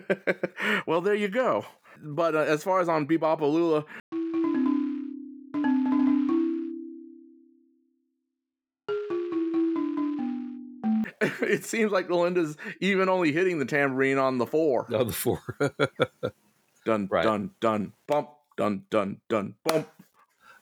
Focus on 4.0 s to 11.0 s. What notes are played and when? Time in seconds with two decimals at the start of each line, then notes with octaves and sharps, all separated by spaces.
4.12 E4
4.34 E4
4.44 D4
4.55 C4
4.66 D4
5.54 D4
5.64 C4
5.85 C4
5.92 D4
5.99 C4
6.07 D4
6.29 E4
8.89 G#4
9.10 F4
9.32 E4
9.54 E4
9.76 D4
9.97 D4
10.19 B3
10.84 A3